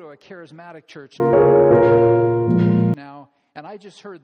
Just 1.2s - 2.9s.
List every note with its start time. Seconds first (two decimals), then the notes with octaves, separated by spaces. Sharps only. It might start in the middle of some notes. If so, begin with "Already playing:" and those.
Already playing: C#3 A#3 F4 A#4
1.33 G#4 C#5
1.71 A#2 A#3 F4 A#4
2.47 A#2 F3 G#3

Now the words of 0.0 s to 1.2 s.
to a charismatic church